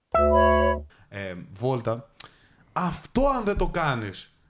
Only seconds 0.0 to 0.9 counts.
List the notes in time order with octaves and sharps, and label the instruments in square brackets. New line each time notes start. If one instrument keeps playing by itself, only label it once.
[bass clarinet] D2 [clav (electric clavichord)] E5
[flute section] C#5 B5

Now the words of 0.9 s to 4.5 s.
ε, βόλτα. Αυτό αν δεν το κάνεις,